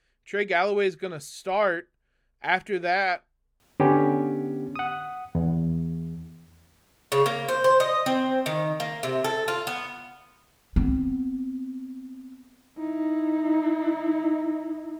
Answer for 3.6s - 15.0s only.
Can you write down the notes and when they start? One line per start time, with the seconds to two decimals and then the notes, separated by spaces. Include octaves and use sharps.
3.80 D3 B3 C#4 G4
4.76 F#5 D#6
5.35 E2
7.12 C#3
7.26 A#3
7.48 C5
7.64 C5
7.80 D#5
8.06 C4
8.46 D#3
8.80 A#3
9.03 C3
9.24 A4
9.48 F4
9.67 B3
10.76 B3 C4
12.78 D#4 E4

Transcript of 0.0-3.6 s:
Trey Galloway is going to start. After that,